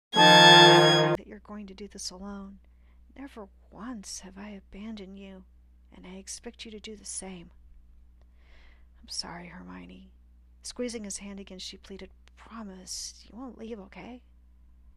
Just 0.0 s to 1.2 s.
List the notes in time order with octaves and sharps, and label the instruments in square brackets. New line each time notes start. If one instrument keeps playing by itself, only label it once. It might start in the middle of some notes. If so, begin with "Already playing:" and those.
[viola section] D#3 F3 F4 [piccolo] A5 [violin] G#6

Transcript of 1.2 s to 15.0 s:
that you're going to do this alone. Never once have I abandoned you, and I expect you to do the same. I'm sorry, Hermione. Squeezing his hand again, she pleaded, Promise you won't leave, okay?